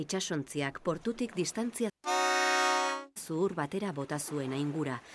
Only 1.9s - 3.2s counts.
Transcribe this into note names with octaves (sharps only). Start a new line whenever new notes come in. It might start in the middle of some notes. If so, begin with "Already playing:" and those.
C#4 D#4 F#4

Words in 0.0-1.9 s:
itxasontziak portutik distantzia